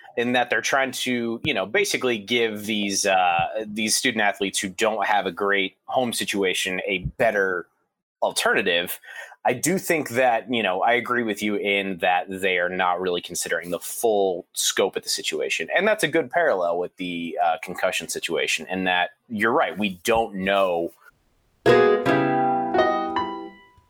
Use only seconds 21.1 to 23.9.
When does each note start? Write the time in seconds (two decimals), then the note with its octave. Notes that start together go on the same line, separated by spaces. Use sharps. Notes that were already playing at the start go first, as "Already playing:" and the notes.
21.66 G#3 A#3 B3 F#4 G#4
22.06 C#3 G3 B3 E4
22.74 F#4 D#5
23.16 B5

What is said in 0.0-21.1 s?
in that they're trying to, you know, basically give these uh, these student athletes who don't have a great home situation a better alternative. I do think that, you know, I agree with you in that they are not really considering the full scope of the situation. And that's a good parallel with the uh, concussion situation, in that you're right. We don't know